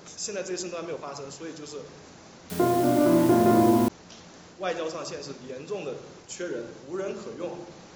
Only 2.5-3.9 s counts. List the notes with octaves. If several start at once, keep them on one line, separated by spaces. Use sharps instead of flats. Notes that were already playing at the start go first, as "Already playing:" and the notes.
Already playing: F2 G#3
B2 F4
B2 D4
D4
F3 E4
A2 F4
F4
B3 E4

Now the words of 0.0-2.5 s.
现在这些事都还没有发生，所以就是